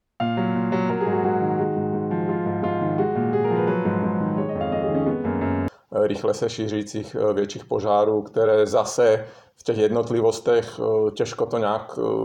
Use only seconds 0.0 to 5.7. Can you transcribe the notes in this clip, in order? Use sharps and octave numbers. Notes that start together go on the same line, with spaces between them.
A#2 F5
F#3
A#2
F#3
F#3 A#4
G#4
G#2
F#4
G#2 F#4
D#3
G#3
G#2
G#2
F3
G#3 F4
G#2
G#2 F4
D#3
G#3 F#4
A#2
A#2 G#4
A#4
F3
B4
F#3 B4
G#2
G#2
D#3
G#3 C#5
D#5
F2
F5
F2 D#5
G#4
D#3
C#4
G#3 B3
F#2 A#3
F#2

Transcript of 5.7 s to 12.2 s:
rychle se šířících větších požárů, které zase v těch jednotlivostech těžko to nějak,